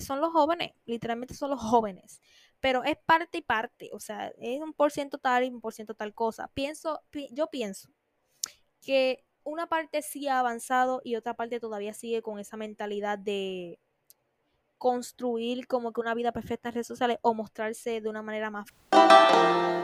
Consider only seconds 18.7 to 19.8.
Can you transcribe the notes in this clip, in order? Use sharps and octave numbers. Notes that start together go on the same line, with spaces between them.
E4 F#4 G4
G4 E5 A5
F3 A#4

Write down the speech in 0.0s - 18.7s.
son los jóvenes, literalmente son los jóvenes, pero es parte y parte, o sea, es un por ciento tal y un por ciento tal cosa. Pienso, yo pienso que una parte sí ha avanzado y otra parte todavía sigue con esa mentalidad de construir como que una vida perfecta en redes sociales o mostrarse de una manera más